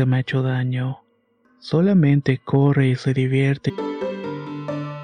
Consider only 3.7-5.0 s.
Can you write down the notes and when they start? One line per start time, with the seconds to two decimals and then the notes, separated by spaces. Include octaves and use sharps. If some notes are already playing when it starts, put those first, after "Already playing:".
Already playing: G3
3.78 D4 A4
4.01 G3 C5
4.24 D3 A#4
4.47 D3
4.68 D3 D5